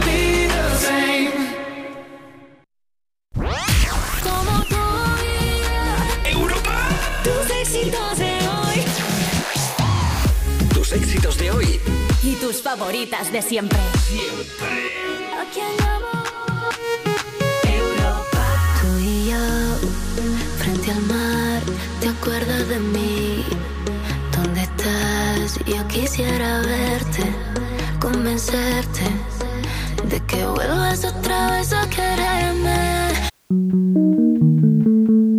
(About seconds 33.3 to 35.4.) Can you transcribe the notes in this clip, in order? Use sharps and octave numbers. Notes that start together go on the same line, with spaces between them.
F#3
F#3
D#4
A#3
D#3
A3
A3
A3